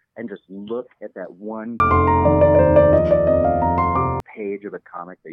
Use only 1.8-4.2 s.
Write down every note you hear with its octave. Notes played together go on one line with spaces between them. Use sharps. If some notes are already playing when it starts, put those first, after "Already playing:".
Already playing: F1 D6 F6
F1 C6
A#5
D#3 D5
D5
D5
D#2 C5
D5
F3 D#5
D5
F2 D#5
F5
F2 A#5
C6
C3 D6